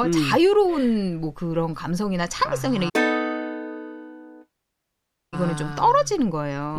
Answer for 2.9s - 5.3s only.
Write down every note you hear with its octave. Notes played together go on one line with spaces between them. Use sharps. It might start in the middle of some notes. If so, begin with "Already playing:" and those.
B3 D#4 A4